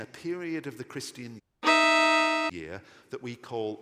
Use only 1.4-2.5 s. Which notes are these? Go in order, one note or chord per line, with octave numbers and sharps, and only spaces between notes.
D#4 E5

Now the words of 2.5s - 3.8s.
year that we call